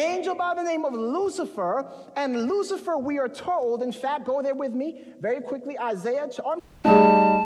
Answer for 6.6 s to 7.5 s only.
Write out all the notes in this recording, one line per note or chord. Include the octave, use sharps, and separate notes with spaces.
G3 A3 D#4 G#4 A5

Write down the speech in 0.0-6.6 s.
angel by the name of Lucifer, and Lucifer, we are told, in fact, go there with me very quickly. Isaiah, oh, I'm